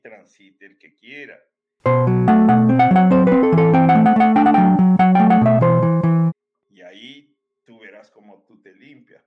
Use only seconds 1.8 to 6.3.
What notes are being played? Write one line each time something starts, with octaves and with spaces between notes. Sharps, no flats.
B2 C5
F#3
A3 F#5
B2 F#5
C4
F#5
F#3 F#5
C4 C5
C4 B4
A4
E3
A4
C4 G5
F#5
A3
F#5
A3 F#5
D4 G5
F#5
F#3 G5
F#3
F#3 F#5
A3 G5
F#5
B2 E5
E3 C5
E3
E3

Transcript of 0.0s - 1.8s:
transite el que quiera.